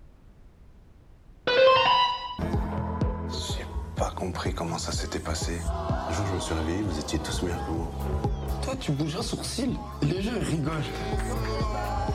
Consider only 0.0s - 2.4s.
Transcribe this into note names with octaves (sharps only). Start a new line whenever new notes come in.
B4
C5
C6
A#5
B5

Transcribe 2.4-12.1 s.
J'ai pas compris comment ça s'était passé. Un jour, je me suis réveillé, vous étiez tous mis à court. Toi, tu bouges un sourcil. Les gens, rigolent.